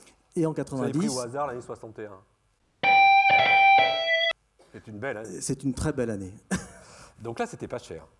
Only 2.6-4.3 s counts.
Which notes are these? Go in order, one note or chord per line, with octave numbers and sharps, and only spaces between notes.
G5
G5
E5
G5
E5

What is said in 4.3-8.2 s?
C'est une belle année. C'est une très belle année. Donc là, c'était pas cher.